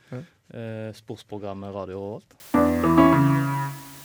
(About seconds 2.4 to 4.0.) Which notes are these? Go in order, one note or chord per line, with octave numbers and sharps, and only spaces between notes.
E2 D4
E3
C#4 E4
C#3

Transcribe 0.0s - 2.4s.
ja. Sportsprogrammet Radio Revolt.